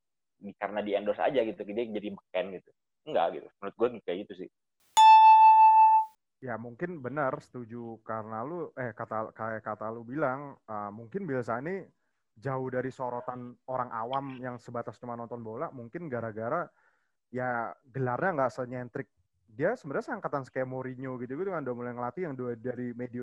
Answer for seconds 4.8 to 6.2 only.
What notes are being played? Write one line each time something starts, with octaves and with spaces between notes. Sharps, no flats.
A5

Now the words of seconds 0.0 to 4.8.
di- karena di endorse aja gitu dia jadi beken gitu. Enggak gitu menurut gua kayak gitu sih.